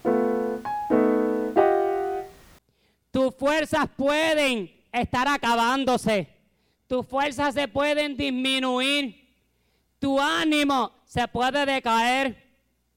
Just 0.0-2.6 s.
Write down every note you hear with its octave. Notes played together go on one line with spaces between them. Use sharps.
A3 B3 F4
G#5
A3 B3 D#4
F4 G4 D#5 F#5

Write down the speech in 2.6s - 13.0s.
Tus fuerzas pueden estar acabándose. Tus fuerzas se pueden disminuir. Tu ánimo se puede decaer